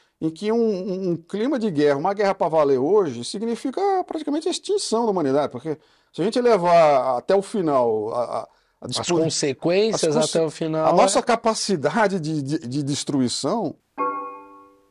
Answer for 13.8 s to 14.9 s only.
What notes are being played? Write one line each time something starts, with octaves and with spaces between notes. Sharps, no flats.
D4 G4 B4 A5